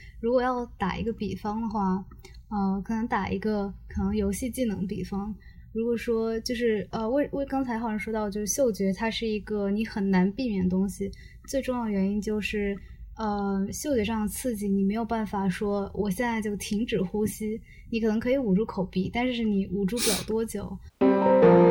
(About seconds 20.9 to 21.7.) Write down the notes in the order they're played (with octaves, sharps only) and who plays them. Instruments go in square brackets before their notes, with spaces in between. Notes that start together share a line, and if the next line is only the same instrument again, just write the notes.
[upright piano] G3 C4 [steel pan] G4
[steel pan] C5 A#5
[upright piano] F3 A#3 [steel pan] A#4